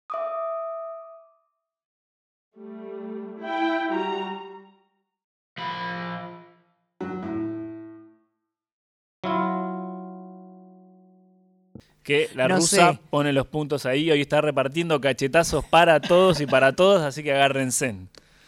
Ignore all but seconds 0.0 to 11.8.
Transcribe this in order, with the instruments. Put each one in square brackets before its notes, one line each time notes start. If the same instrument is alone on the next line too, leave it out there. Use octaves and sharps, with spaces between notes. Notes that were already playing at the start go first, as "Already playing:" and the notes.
[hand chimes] E5 D6 D#6
[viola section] G3 A3
E4 G5
G3 F#4 A#5
[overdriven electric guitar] F3 B5
[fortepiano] F#3
A2
[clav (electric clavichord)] F#3 E4 F4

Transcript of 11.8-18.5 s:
que la No rusa sé. pone los puntos ahí, hoy está repartiendo cachetazos para todos y para todos, así que agárrense.